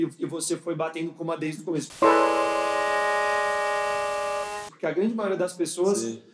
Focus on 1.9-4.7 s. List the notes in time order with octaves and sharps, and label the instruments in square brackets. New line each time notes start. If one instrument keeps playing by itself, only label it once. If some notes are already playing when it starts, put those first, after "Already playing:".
[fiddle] G#3 [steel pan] E4 A4 B4 [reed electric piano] C#5 C6 [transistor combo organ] D5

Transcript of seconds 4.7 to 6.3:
Porque a grande maioria das pessoas, Sim.